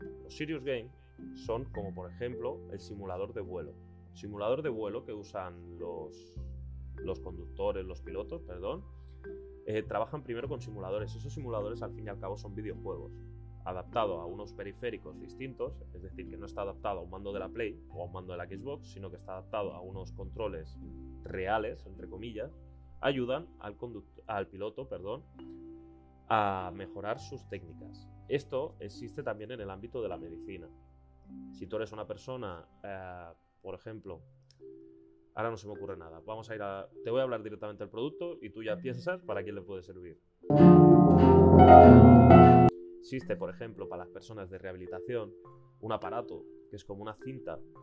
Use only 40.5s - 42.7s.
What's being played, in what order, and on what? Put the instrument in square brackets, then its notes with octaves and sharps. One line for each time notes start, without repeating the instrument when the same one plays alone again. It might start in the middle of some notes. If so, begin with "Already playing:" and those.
Already playing: [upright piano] G#2 D3
F3
D3
F3
F1
C3
F1
F1
F#5
C#2 D#5 F5
B2
B2
B2
F3 E5 F#5